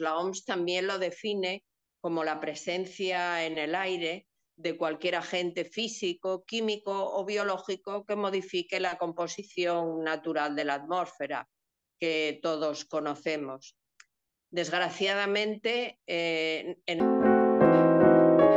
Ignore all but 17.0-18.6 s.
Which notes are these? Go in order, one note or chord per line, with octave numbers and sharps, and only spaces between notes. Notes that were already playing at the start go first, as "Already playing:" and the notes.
Already playing: A3 C4 F#4
A3 C4 F#4
E3 C4 D#4 F#4 C5
E3 C4 D#4 F#4 C5
D#4 G#4 C#5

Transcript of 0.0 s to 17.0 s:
la OMS también lo define como la presencia en el aire de cualquier agente físico, químico o biológico que modifique la composición natural de la atmósfera que todos conocemos. Desgraciadamente, eh, en